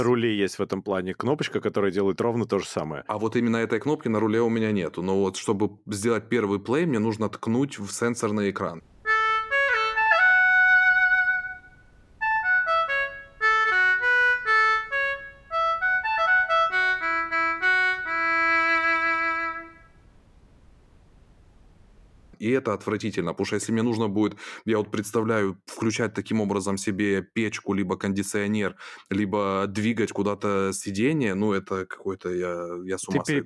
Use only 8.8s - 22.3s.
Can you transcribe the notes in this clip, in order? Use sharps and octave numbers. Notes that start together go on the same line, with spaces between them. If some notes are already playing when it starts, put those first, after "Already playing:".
A4
C#5
B4
A4
A5
E5
F#5
A5
F#5
E5
C#5
A4
A4
F#4
B4
A4
C#5
E5
F#5
A5
E5
F#5
E5
F#4
E4
E4
F#4
E4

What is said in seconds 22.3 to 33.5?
И это отвратительно, потому что если мне нужно будет, я вот представляю, включать таким образом себе печку, либо кондиционер, либо двигать куда-то сиденье, ну это какой-то я, я с Ты ума пер- сойду.